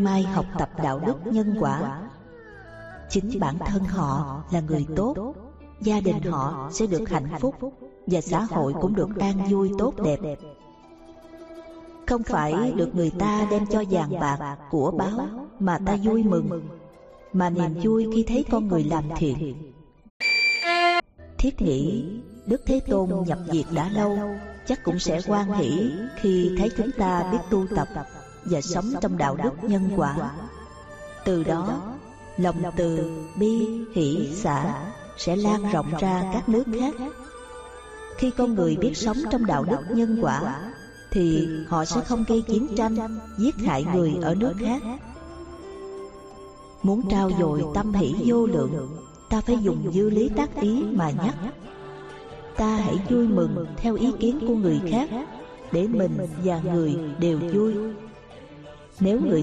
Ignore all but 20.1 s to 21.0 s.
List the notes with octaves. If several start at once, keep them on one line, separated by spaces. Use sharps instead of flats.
D7
F4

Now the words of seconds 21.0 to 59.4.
Thiết nghĩ Đức Thế Tôn nhập diệt đã lâu, chắc cũng sẽ quan hỷ khi thấy chúng ta biết tu tập và sống trong đạo đức nhân quả. Từ đó, lòng từ, bi, hỷ, xả sẽ lan rộng ra các nước khác. Khi con người biết sống trong đạo đức nhân quả, thì họ sẽ không gây chiến tranh, giết hại người ở nước khác. Muốn trao dồi tâm hỷ vô lượng, ta phải dùng dư lý tác ý mà nhắc. Ta hãy vui mừng theo ý kiến của người khác để mình và người đều vui nếu người